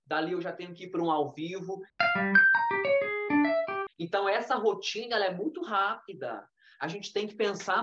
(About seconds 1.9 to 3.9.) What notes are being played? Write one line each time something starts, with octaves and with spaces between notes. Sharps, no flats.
F5
G3
G6
A#5
G4
C#5
G#4
D4
E5
G4